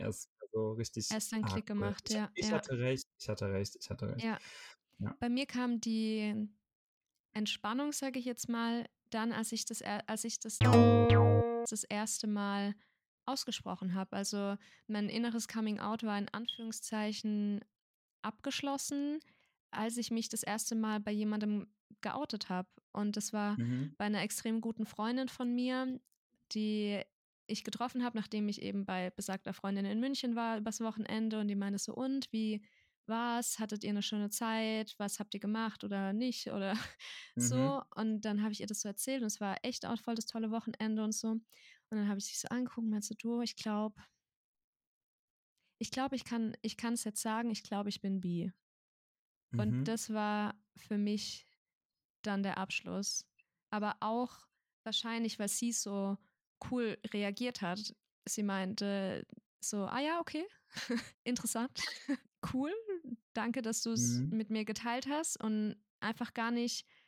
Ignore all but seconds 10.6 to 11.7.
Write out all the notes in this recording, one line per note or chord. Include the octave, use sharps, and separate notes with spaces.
A2 B3
G#2 A#3
G#2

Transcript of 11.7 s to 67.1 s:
das erste Mal ausgesprochen habe. Also mein inneres Coming Out war in Anführungszeichen abgeschlossen, als ich mich das erste Mal bei jemandem geoutet habe. Und das war Mhm. bei einer extrem guten Freundin von mir, die ich getroffen habe, nachdem ich eben bei besagter Freundin in München war übers Wochenende und die meinte so, und wie war's? Hattet ihr eine schöne Zeit? Was habt ihr gemacht oder nicht? Oder Mhm. so. Und dann habe ich ihr das so erzählt und es war echt auch voll das tolle Wochenende und so. Und dann habe ich sie so angeguckt und meinte so, du, ich glaube, ich glaube, ich kann, ich kann es jetzt sagen, ich glaube, ich bin bi. Und Mhm. das war für mich dann der Abschluss. Aber auch wahrscheinlich, weil sie so cool reagiert hat. Sie meinte so, ah ja, okay, interessant, cool, danke, dass du es Mhm. mit mir geteilt hast und einfach gar nicht